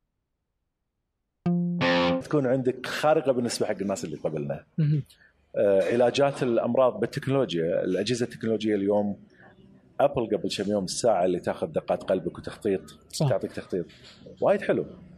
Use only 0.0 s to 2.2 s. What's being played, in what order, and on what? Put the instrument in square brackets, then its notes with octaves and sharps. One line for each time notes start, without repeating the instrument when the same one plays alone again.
[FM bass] F3
[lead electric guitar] F2 [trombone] C4